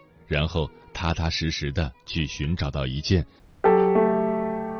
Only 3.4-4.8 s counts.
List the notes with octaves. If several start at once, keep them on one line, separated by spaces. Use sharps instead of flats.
F#3 G4 A4
A3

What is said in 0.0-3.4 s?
然后踏踏实实的去寻找到一件